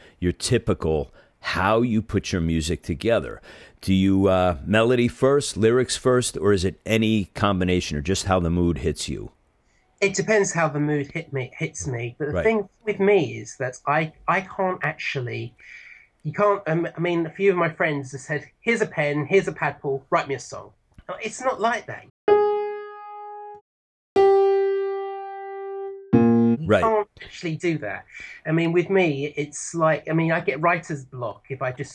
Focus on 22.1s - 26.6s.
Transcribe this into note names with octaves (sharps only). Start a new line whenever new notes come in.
G#4
G4
A#2